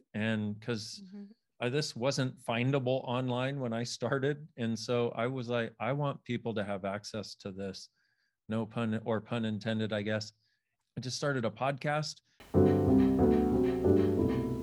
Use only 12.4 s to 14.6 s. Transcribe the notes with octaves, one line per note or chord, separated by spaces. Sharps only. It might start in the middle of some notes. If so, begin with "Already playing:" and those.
G2 D3 F#3 C4 G4
C2 C3 G3
D2 D3 F#3 B3
C3 F#3 C4
G2 F#3 A3 D4 G4
C2 B2 A3 E4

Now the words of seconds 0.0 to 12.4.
And because mm-hmm uh, this wasn't findable online when I started. And so I was like, I want people to have access to this. No pun or pun intended, I guess. I just started a podcast.